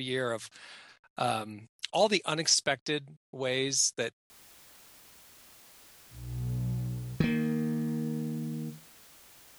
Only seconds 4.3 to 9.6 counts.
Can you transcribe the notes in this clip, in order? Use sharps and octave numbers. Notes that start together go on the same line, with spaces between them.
B1
D#3 A#3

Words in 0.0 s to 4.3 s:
year of um, all the unexpected ways that